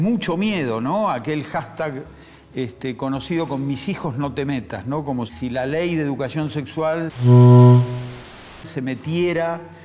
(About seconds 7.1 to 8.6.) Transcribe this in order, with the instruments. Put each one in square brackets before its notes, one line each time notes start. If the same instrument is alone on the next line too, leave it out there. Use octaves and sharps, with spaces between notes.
[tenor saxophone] B2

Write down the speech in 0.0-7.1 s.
mucho miedo, ¿no? Aquel hashtag este, conocido con mis hijos no te metas, ¿no? Como si la ley de educación sexual